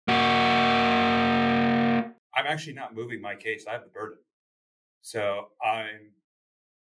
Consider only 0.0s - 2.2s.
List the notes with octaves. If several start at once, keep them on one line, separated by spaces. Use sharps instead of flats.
A#3 F#4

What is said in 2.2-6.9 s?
I'm actually not moving my case. I have the burden, so I'm